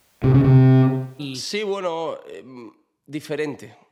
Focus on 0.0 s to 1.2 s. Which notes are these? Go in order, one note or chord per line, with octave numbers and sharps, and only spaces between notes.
C3
C#3
C3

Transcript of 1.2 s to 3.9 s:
y... Sí, bueno, em, diferente.